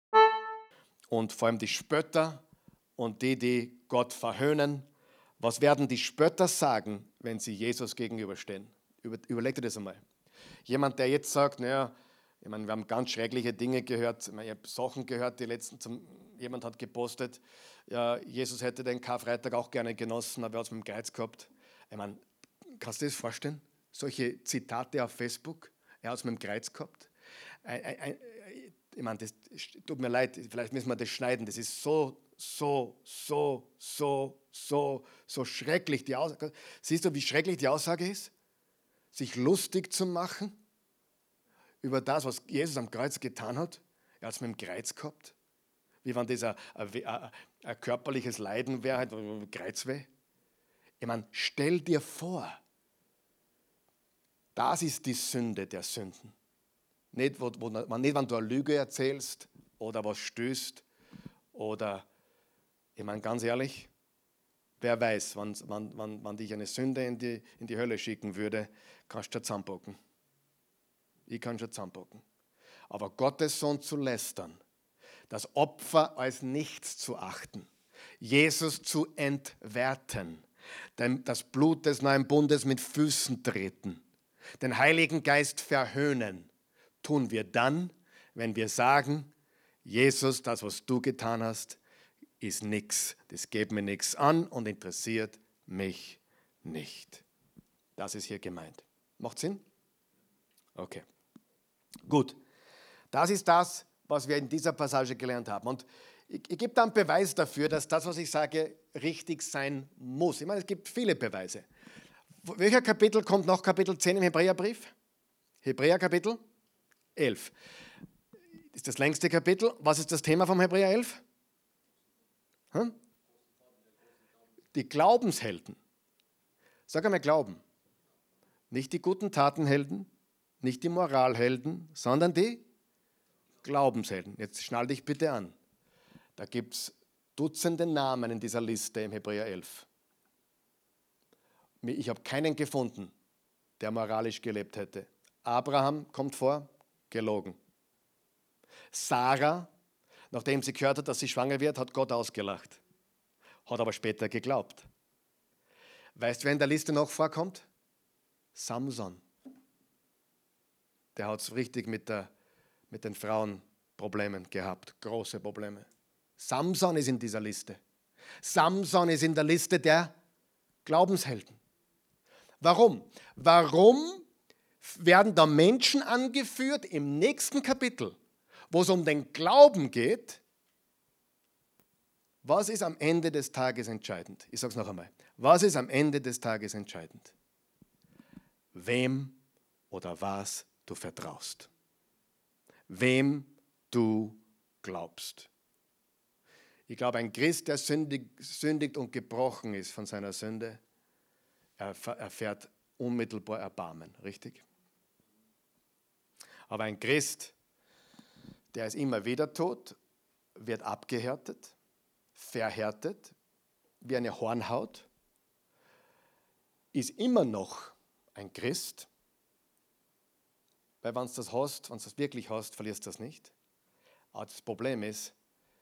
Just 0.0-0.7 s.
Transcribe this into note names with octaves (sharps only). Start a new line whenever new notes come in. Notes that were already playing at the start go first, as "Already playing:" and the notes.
A4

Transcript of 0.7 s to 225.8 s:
Und vor allem die Spötter und die, die Gott verhöhnen, was werden die Spötter sagen, wenn sie Jesus gegenüberstehen? Über, überleg dir das einmal. Jemand, der jetzt sagt, naja, ich meine, wir haben ganz schreckliche Dinge gehört. Ich, habe Sachen gehört, die letzten zum, jemand hat gepostet, ja, Jesus hätte den Karfreitag auch gerne genossen, aber er hat es mit dem Kreuz gehabt. Ich meine, kannst du dir das vorstellen? Solche Zitate auf Facebook, er hat es mit dem Kreuz gehabt. Ich meine, das tut mir leid, vielleicht müssen wir das schneiden. Das ist so, so, so, so, so, so schrecklich die Aussage. Siehst du, wie schrecklich die Aussage ist? Sich lustig zu machen über das, was Jesus am Kreuz getan hat. Er hat es mit dem Kreuz gehabt. Wie wenn das ein, ein, ein, körperliches Leiden wäre, halt Kreuzweh. Ich meine, stell dir vor, das ist die Sünde der Sünden. Nicht, wo, wo, nicht wenn du eine Lüge erzählst oder was stößt oder, ich meine, ganz ehrlich, wer weiß, wann, wann, wann, wann dich eine Sünde in die, in die Hölle schicken würde, kannst du zusammenpacken. Ich kann schon zusammenpacken. Aber Gottes Sohn zu lästern, das Opfer als nichts zu achten, Jesus zu entwerten, das Blut des neuen Bundes mit Füßen treten, den Heiligen Geist verhöhnen, tun wir dann, wenn wir sagen, Jesus, das, was du getan hast, ist nichts. Das geht mir nichts an und interessiert mich nicht. Das ist hier gemeint. Macht Sinn? Okay. Gut. Das ist das, was wir in dieser Passage gelernt haben. Und ich, ich gebe dann Beweis dafür, dass das, was ich sage, richtig sein muss. Ich meine, es gibt viele Beweise. Welcher Kapitel kommt noch? Kapitel 10 im Hebräerbrief? Hebräer Kapitel 11. Das ist das längste Kapitel. Was ist das Thema vom Hebräer 11? Hm? Die Glaubenshelden. Sag einmal Glauben. Nicht die guten Tatenhelden, nicht die Moralhelden, sondern die Glaubenshelden. Jetzt schnall dich bitte an. Da gibt es Dutzende Namen in dieser Liste im Hebräer 11. Ich habe keinen gefunden, der moralisch gelebt hätte. Abraham kommt vor, gelogen. Sarah, nachdem sie gehört hat, dass sie schwanger wird, hat Gott ausgelacht. Hat aber später geglaubt. Weißt du, wer in der Liste noch vorkommt? Samson der hat es richtig mit, der, mit den Frauen Problemen gehabt, große Probleme. Samson ist in dieser Liste. Samson ist in der Liste der Glaubenshelden. Warum? Warum werden da Menschen angeführt im nächsten Kapitel, wo es um den Glauben geht? Was ist am Ende des Tages entscheidend? Ich sage es noch einmal. Was ist am Ende des Tages entscheidend? Wem oder was du vertraust, wem du glaubst. Ich glaube, ein Christ, der sündig, sündigt und gebrochen ist von seiner Sünde, er erfährt unmittelbar Erbarmen, richtig? Aber ein Christ, der es immer wieder tut, wird abgehärtet, verhärtet, wie eine Hornhaut, ist immer noch ein Christ, weil wenn du das hast, wenn du das wirklich hast, verlierst du das nicht. Aber das Problem ist,